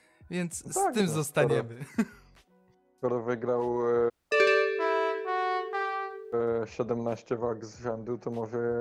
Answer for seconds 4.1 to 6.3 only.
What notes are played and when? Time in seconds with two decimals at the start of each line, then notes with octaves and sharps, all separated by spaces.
4.32 A4 D5
4.40 G4
4.47 A4
4.79 E4
5.26 F#4
5.73 G4